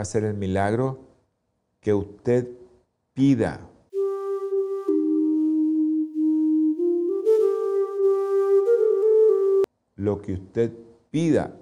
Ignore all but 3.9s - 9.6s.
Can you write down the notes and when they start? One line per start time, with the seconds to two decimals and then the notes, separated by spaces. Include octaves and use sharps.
3.94 G4
4.57 G4
4.89 D#4
6.15 D#4
6.77 F4
7.09 G4
7.25 A4
7.41 G4
8.03 G4
8.66 A#4
8.78 A4
8.90 G4
9.02 A4
9.29 G4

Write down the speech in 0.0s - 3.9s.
a hacer el milagro que usted pida,